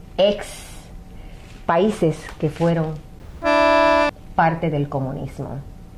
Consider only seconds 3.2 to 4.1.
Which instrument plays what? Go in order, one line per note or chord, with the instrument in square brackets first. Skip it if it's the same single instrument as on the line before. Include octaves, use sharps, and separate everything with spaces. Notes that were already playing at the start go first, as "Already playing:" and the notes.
[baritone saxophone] D4 [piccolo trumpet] E4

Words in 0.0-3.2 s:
ex países que fueron